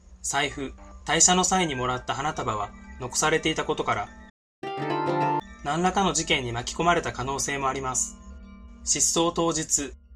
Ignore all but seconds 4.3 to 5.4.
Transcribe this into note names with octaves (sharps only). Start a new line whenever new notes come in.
G4 F5
D3 D#4 A4
F4 B5
D3 F3 G3 D4
F4 A#4 E5